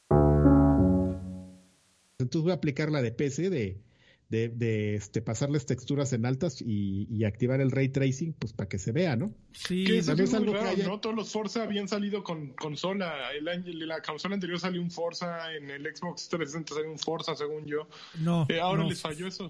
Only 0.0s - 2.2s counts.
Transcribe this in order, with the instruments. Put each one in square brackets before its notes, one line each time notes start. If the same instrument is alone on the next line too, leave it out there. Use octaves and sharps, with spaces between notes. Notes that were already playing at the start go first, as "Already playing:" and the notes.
[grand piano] D2
C#4
F#2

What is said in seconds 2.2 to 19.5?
Entonces voy a aplicar la de PC de, de, de este, pasarles texturas en altas y, y activar el ray tracing, pues para que se vea, ¿no? Sí, que eso es algo que raro, haya- ¿no? Todos los Forza habían salido con consola. El año, la consola anterior salió un Forza, en el Xbox 360 salió un Forza, según yo. no. Eh, ahora no. les falló eso.